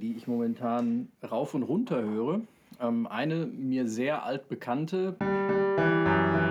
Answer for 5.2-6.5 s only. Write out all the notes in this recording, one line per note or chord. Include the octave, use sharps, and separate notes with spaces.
G3
G3
E3
F#2
E3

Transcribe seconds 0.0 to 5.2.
die ich momentan rauf und runter höre. Ähm, eine mir sehr altbekannte